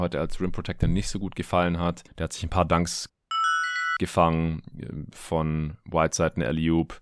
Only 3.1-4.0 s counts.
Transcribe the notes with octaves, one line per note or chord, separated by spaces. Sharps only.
E6
F#6
B6
B6